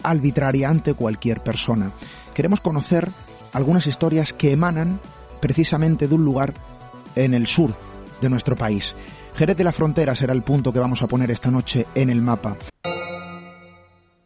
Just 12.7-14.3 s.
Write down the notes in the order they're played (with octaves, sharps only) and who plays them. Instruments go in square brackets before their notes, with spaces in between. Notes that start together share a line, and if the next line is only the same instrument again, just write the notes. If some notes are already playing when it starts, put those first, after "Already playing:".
[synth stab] F#2 F3 D#6 F6 B6 C#7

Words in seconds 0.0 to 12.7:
arbitraria ante cualquier persona. Queremos conocer algunas historias que emanan precisamente de un lugar en el sur de nuestro país. Jerez de la Frontera será el punto que vamos a poner esta noche en el mapa.